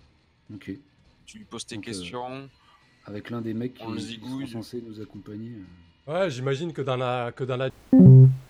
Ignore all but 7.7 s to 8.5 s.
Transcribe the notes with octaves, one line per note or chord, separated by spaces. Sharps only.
C4
F#3
C3